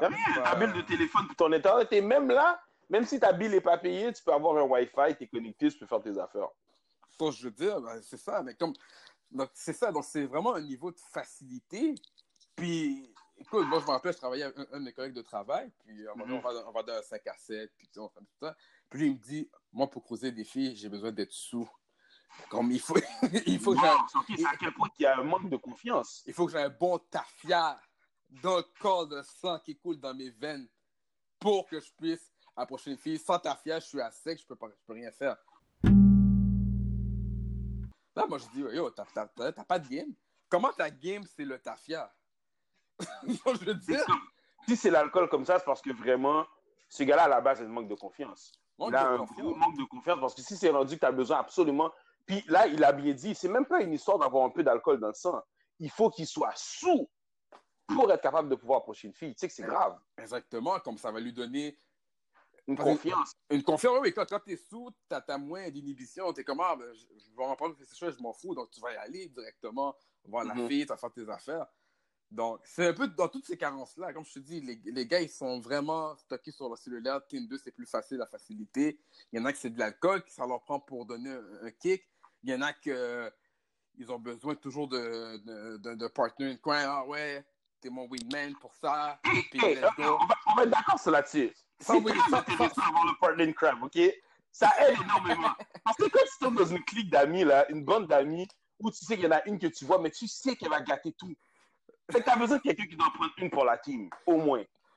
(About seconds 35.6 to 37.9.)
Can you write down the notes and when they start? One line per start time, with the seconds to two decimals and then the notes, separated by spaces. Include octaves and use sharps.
35.84 A#1 G3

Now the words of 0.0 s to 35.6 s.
T'as rien, pas- ta bille de téléphone pour ton internet. Et même là, même si ta bille n'est pas payée, tu peux avoir un Wi-Fi, tu es connecté, tu peux faire tes affaires. Ça, je veux dire, ben, c'est ça. Mais comme, donc, c'est ça. Donc, c'est vraiment un niveau de facilité. Puis, écoute, moi, je me rappelle, je travaillais avec un, un de mes collègues de travail. Puis, à un moment donné, on va, on va dans un 5 à 7. Puis, on fait tout ça. Puis, lui, il me dit, moi, pour creuser des filles, j'ai besoin d'être sous. Comme il faut, il faut que j'ai un- Wow, c'est ok, c'est à quel point il y a un manque de confiance. il faut que j'ai un bon tafia dans le corps de sang qui coule dans mes veines pour que je puisse approcher une fille. Sans tafia, je suis à sec, je peux, pas, je peux rien faire.